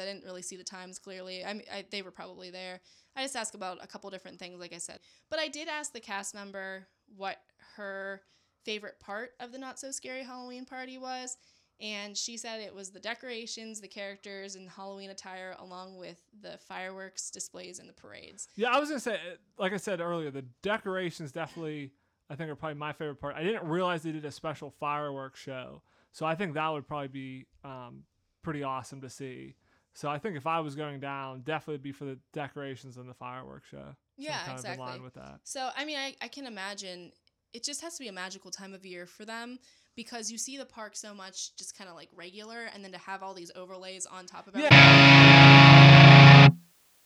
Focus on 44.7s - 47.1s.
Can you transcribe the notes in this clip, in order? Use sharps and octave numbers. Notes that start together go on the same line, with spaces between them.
E2 C#3